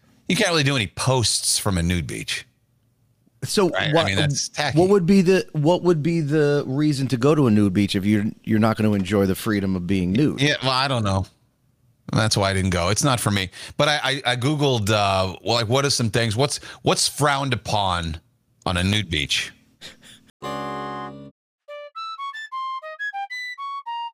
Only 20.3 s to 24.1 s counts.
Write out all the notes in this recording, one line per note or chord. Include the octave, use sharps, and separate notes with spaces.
C#2 D4 F#4 G#4 D5 C6
D5
E6
C#6
A6
C6
D#5
G#6
G5
B6
C#6
A#5